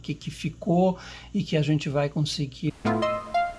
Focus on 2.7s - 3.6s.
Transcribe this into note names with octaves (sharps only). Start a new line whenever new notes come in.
A2 A3 B3 E4 F4
D#5 C6 E6
F5